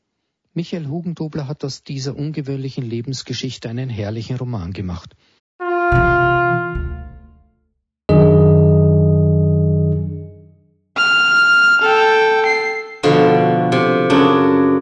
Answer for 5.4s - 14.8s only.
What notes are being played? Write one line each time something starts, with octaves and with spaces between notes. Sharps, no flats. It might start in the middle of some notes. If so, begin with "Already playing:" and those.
F4
C3 E3
D2
F#2 D#3 F#3 D4 G#4 D#5
F6
A4 G5
C7
B2 D3 F3
C3
F#2 C#3 D4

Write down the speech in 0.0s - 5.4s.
Michael Hugendobler hat aus dieser ungewöhnlichen Lebensgeschichte einen herrlichen Roman gemacht.